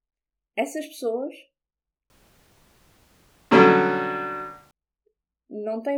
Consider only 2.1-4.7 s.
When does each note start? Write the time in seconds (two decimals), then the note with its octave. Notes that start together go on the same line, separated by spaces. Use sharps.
3.51 B2 D3 F#3 G3 C#4